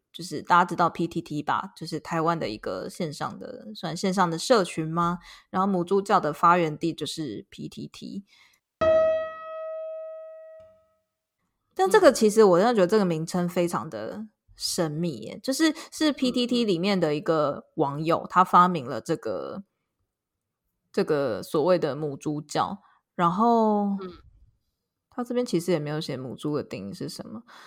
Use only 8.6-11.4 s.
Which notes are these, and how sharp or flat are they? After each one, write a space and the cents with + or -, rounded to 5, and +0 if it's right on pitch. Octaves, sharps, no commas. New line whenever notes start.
D#5 +45